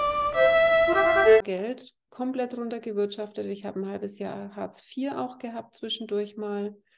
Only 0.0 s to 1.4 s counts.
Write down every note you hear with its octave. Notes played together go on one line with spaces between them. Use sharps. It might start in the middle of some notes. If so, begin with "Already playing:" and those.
Already playing: D5
C5 E5
F4
G4 E5
F4
G4
A4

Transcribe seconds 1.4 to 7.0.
Geld komplett runtergewirtschaftet. Ich habe ein halbes Jahr Hartz IV auch gehabt zwischendurch mal.